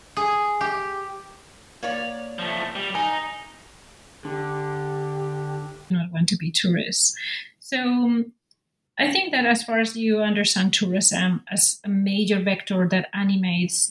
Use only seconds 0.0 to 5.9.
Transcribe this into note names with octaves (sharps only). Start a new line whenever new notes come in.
G#4
G4
A#3 C#5 D5
F3 A3
G3
D#4 G#5
D3 G4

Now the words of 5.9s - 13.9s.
not want to be tourists. So um, I think that as far as you understand tourism as a major vector that animates